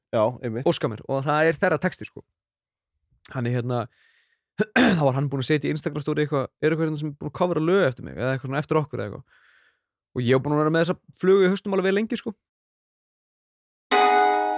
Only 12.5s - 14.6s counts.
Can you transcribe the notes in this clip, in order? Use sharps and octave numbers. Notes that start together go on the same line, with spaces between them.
D#4 G#4 F#5 B5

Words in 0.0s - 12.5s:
Já, einmitt. Óska mér. Og það er þeirra texti sko. Hann er hérna þá var hann búinn að setja í Instagram stóri eitthvað er eitthvað hérna sem er búinn að covera lög eftir mig? Eða eitthvað svona eftir okkur eða eitthvað. Og ég hef búinn að vera með þessa flugu í höstum alveg lengi sko.